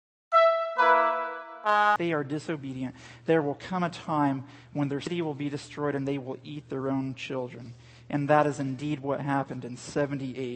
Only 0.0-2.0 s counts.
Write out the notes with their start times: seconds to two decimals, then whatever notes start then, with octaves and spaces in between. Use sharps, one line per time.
0.32 E5
0.77 A#3 E4 B4
1.65 G#3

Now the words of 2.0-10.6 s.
they are disobedient, there will come a time when their city will be destroyed and they will eat their own children. And that is indeed what happened in 70